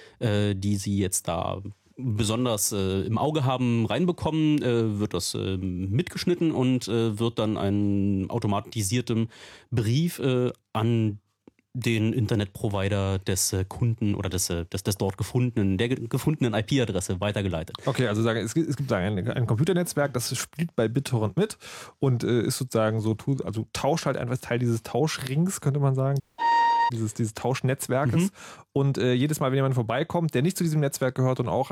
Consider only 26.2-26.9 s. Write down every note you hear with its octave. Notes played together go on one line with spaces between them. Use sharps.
A#5